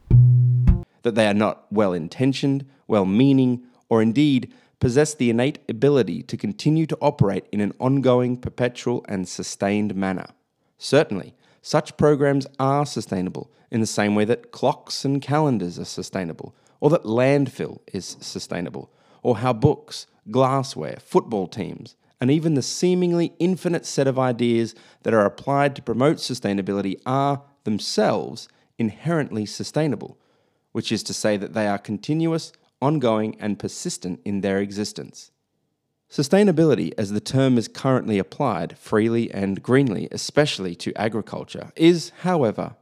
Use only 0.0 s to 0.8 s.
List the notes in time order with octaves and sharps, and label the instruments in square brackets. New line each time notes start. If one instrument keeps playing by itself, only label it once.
[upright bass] B2
F3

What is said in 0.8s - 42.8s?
that they are not well intentioned, well meaning, or indeed possess the innate ability to continue to operate in an ongoing, perpetual, and sustained manner. Certainly, such programs are sustainable in the same way that clocks and calendars are sustainable, or that landfill is sustainable, or how books, glassware, football teams, and even the seemingly infinite set of ideas that are applied to promote sustainability are themselves inherently sustainable, which is to say that they are continuous, ongoing, and persistent in their existence. Sustainability, as the term is currently applied freely and greenly, especially to agriculture, is, however,